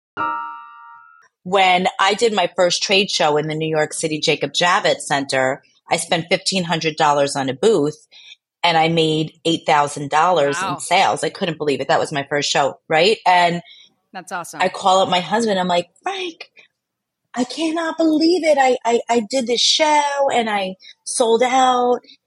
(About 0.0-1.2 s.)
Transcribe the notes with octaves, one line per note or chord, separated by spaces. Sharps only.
A#5 D6 E6 F6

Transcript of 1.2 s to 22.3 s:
When I did my first trade show in the New York City Jacob Javits Center, I spent $1,500 on a booth and I made $8,000 wow. in sales. I couldn't believe it. That was my first show, right? And that's awesome. I call up my husband. I'm like, Frank, I cannot believe it. I, I, I did this show and I sold out.